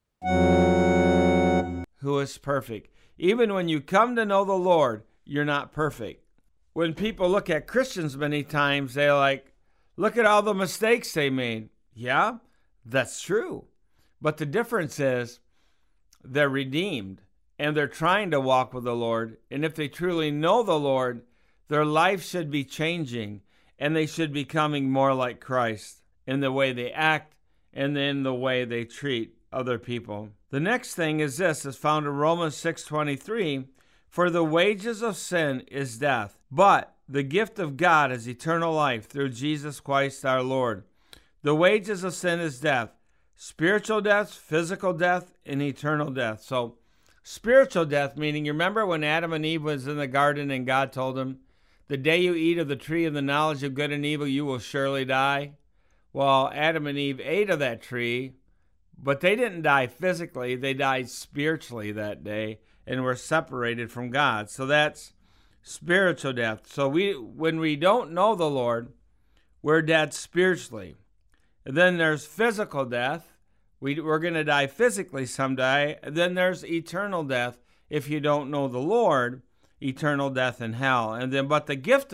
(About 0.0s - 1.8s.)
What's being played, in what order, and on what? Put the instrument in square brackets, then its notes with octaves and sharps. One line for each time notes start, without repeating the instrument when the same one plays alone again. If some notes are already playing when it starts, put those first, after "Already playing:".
[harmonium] F2 F#3 F#5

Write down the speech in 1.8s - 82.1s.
who is perfect. Even when you come to know the Lord, you're not perfect. When people look at Christians many times, they're like, look at all the mistakes they made. Yeah, that's true. But the difference is they're redeemed and they're trying to walk with the Lord. And if they truly know the Lord, their life should be changing and they should be becoming more like Christ in the way they act and in the way they treat other people. The next thing is this is found in Romans 6:23, for the wages of sin is death, but the gift of God is eternal life through Jesus Christ our Lord. The wages of sin is death spiritual death, physical death, and eternal death. So, spiritual death, meaning you remember when Adam and Eve was in the garden and God told them, The day you eat of the tree of the knowledge of good and evil, you will surely die. Well, Adam and Eve ate of that tree, but they didn't die physically, they died spiritually that day and we're separated from God. So that's spiritual death. So we when we don't know the Lord, we're dead spiritually. And then there's physical death. We, we're going to die physically someday. And then there's eternal death if you don't know the Lord, eternal death in hell. And then, but the gift